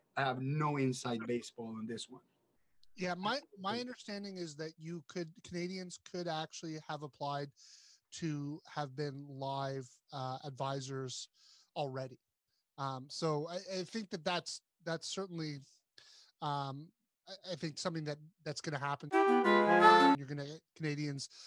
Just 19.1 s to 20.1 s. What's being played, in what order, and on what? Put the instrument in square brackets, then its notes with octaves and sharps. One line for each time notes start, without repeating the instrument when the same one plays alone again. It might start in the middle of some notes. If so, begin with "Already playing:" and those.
[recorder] E4 [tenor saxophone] G4
[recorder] B3
[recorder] G#3 [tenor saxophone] F4 [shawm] B4
[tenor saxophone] F3 [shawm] G#5
[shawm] A4 [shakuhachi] A5
[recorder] C#4